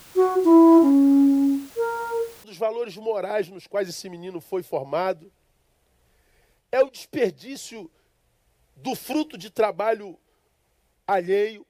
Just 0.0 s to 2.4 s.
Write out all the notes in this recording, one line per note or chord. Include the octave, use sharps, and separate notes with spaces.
F#4
E4
C#4
A#4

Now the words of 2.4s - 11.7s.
dos valores morais nos quais esse menino foi formado, é o desperdício do fruto de trabalho alheio,